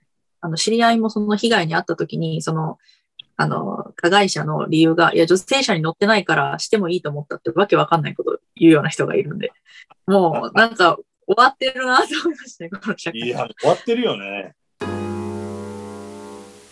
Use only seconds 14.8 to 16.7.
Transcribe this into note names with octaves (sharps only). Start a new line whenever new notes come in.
G2 F3 G#3 G#4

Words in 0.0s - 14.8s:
あの、知り合いもその被害に遭った時に、その、あの、加害者の理由が、いや、女性車に乗ってないからしてもいいと思ったってわけわかんないこと言うような人がいるんで、もう、なんか、終わってるなと思いましたね、この社会。いや、終わってるよね。